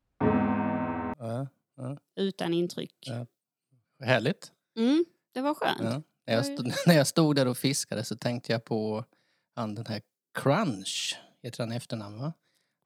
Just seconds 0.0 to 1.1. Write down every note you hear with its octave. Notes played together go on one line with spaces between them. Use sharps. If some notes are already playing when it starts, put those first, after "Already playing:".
E2 G#2 C4